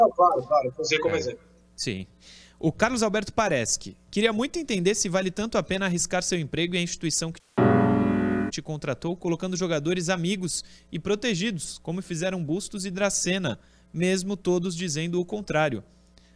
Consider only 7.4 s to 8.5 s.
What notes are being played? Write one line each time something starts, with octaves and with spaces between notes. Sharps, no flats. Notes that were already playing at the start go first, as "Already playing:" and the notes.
B1 G2 B2 G#3